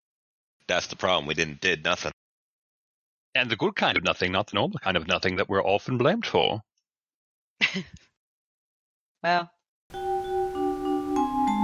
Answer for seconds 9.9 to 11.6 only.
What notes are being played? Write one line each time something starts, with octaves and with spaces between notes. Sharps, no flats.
F#4 G5
F#4
D4
D4
C4 G#5
G#3 A5